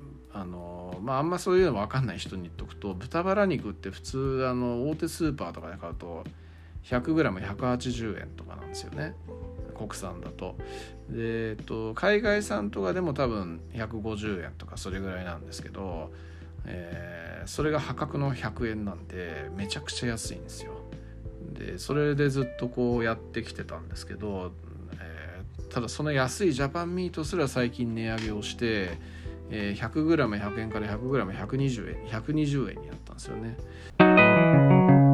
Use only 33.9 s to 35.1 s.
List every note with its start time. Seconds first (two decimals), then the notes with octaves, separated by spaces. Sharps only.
34.00 F#3 D#4 F#4
34.17 A2 B4 D#5
34.36 E3
34.53 C#3
34.70 F#3
34.89 C#3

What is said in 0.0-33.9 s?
あのまああんまそういうの分かんない人に言っとくと豚バラ肉って普通あの大手スーパーとかで買うと 100g180 円とかなんですよね。国産だと。で、えっと、海外産とかでも多分150円とかそれぐらいなんですけど えー、それが破格の100円なんでめちゃくちゃ安いんですよ。でそれでずっとこうやってきてたんですけど、えー、ただその安いジャパンミートすら最近値上げをして、えー、100g100 円から 100g120 円120円になったんですよね、